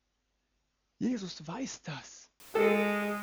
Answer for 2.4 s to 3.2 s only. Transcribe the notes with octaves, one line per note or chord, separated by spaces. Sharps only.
G#3 A4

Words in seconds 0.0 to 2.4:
Jesus weiß das.